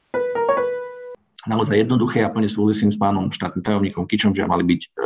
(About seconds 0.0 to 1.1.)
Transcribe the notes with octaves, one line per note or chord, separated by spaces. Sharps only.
B4
A#4
C#5
B4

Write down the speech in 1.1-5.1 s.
naozaj jednoduché a plne súhlasím s pánom štátnym tajomníkom Kičom, že mali byť e,